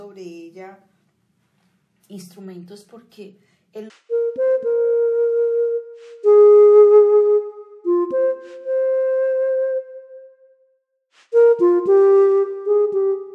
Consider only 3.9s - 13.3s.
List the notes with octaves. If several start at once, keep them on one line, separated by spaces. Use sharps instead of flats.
A#4
C5
A#4
G#4
F4
C5
C5
A#4
F4
G4
G#4
G4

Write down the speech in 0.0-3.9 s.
sobre ella instrumentos porque él